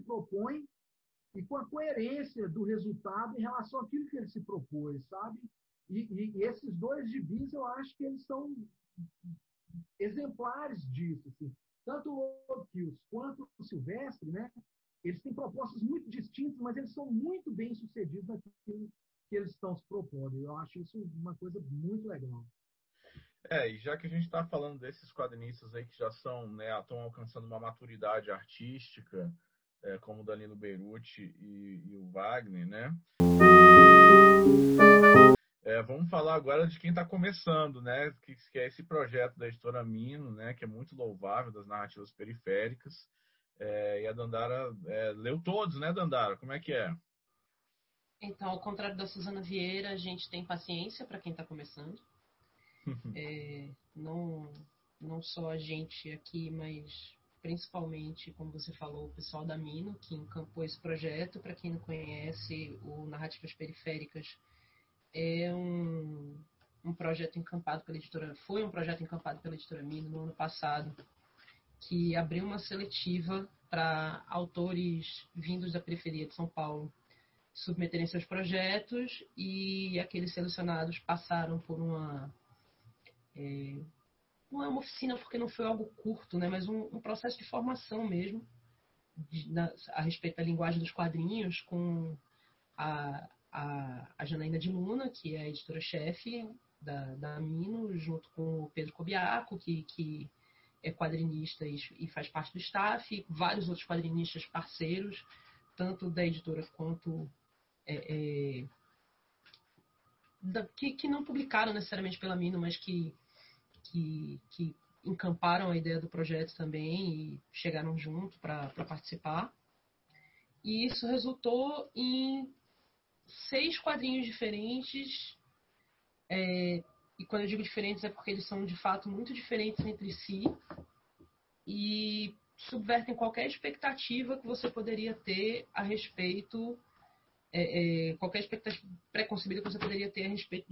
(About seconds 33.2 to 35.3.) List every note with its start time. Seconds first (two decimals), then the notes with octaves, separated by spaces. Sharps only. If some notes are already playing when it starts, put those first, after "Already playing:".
Already playing: F2
33.41 F#3 D#5
33.76 C#2
34.10 G3
34.45 C#3
34.79 G#3 D5
35.03 D5
35.14 C3 D#5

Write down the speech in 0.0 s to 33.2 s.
propõe e com a coerência do resultado em relação àquilo que ele se propôs, sabe? E, e, e esses dois gibis, eu acho que eles são exemplares disso. Assim. Tanto o Love quanto o Silvestre, né? Eles têm propostas muito distintas, mas eles são muito bem sucedidos naquilo que eles estão se propondo. Eu acho isso uma coisa muito legal. É, e já que a gente está falando desses quadrinistas aí que já são, né, estão alcançando uma maturidade artística, é, como o Danilo Beruti e, e o Wagner, né?